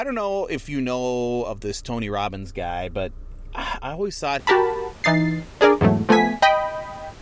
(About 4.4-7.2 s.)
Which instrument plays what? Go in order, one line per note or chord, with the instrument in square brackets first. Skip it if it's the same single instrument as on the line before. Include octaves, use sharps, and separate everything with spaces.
[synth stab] F#4 G4 A#4 A5 B5
E3 D#4 A6 C7
D4 G#4 A#4 D5
E2 G#2 F#3 A3
F3 A3 B3 G#5 B6
D#5 G5 B5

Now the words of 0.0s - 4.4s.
don't know if you know of this Tony Robbins guy, but I always thought